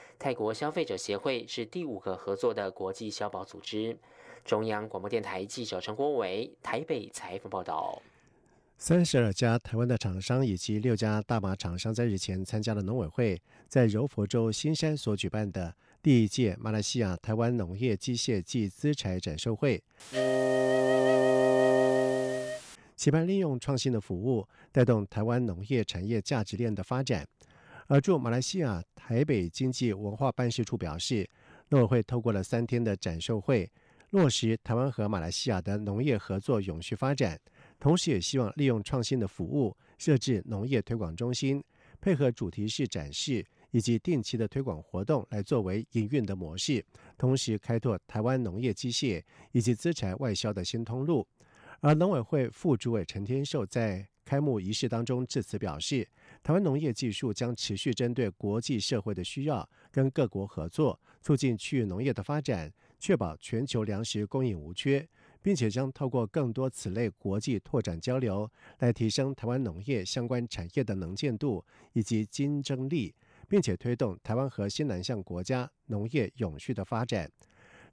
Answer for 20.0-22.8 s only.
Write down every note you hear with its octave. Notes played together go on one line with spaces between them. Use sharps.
C3 D#5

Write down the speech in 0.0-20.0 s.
泰国消费者协会是第五个合作的国际消保组织。中央广播电台记者陈国伟台北采访报道。三十二家台湾的厂商以及六家大马厂商在日前参加了农委会在柔佛州新山所举办的第一届马来西亚台湾农业机械暨资材展售会，